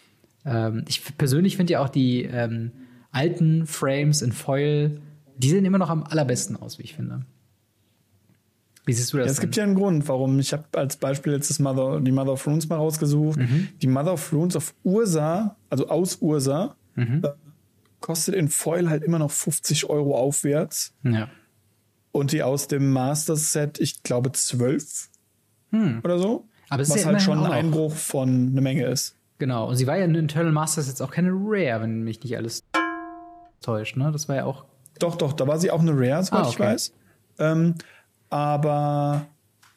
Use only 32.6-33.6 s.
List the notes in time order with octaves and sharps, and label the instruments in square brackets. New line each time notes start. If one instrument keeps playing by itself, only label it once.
[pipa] E4 F4